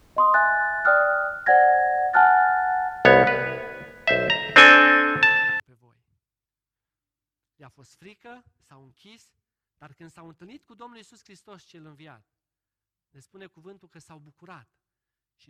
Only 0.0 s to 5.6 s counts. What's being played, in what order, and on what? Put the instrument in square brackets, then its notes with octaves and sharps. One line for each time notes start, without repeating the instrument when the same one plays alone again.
[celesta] D#5 C6 D#6
E5 G#5 F#6 A6
D5 G5 D#6 F6 F#6
C5 D5 F#5 G#5 G#6 A#6
F#5 G#5 A5 F6 F#6 A6
[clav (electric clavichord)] C2 B3 C#5
B4
B1 C5 E5
A#5
C4 D4 A4 G#5
A5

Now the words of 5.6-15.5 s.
pe voi. Le-a fost frică, s-au închis, dar când s-au întâlnit cu Domnul Iisus Hristos cel înviat, ne spune cuvântul că s-au bucurat. Și